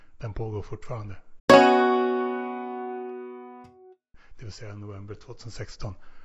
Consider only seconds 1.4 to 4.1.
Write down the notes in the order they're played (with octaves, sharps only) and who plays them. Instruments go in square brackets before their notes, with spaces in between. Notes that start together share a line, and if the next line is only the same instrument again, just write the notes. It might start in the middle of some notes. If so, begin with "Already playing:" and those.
[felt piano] B3 D#5 F#5 [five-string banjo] C#4 C#5 [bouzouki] F#4